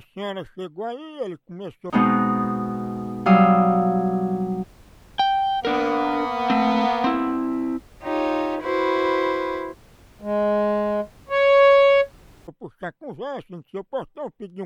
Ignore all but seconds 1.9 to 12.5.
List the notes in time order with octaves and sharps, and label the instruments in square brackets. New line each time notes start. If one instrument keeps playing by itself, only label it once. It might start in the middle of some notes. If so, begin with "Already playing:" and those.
[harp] B2 G#3 B3 C4 D#4
F#3 G3 F5 D#6 E6
[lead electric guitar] G5
[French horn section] A#3 B3 [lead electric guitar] D4 A#4
[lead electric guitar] A3 C4
C4 E4
[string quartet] D#4 F4 G4 C#5
E4 F#4 B4 C5
[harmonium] G#3
C#5